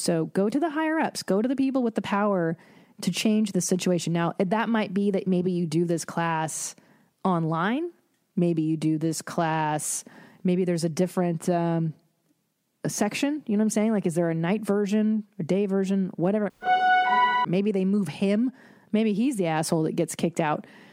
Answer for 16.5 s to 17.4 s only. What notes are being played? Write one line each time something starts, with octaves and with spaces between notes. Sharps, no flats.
F#5
B5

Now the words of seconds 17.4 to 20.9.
Maybe they move him. Maybe he's the asshole that gets kicked out.